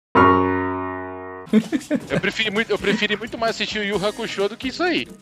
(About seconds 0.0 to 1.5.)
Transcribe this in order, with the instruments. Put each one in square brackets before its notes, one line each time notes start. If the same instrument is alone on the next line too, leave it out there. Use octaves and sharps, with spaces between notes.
[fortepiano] F#2 F#3 B5 C#6 F6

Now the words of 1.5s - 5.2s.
Eu, preferi muito, eu preferi muito mais assistir o Yu Hakusho do que isso aí.